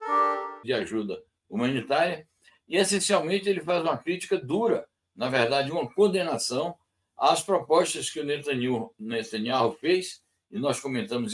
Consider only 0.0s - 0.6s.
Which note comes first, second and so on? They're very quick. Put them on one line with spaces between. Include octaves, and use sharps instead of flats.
A4 A#4 D4 G4